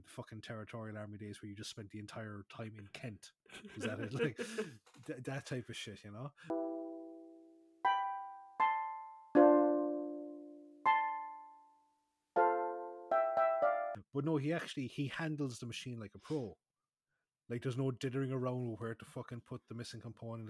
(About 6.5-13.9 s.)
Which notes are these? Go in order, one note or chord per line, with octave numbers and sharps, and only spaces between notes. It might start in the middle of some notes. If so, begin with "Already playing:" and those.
Already playing: E4 G4 B4
G5 B5
A5 C6
D4 F4 C5
A5 C6
F4 A4 C5 F5 A5
E5 G5
E5 G5
D5 F5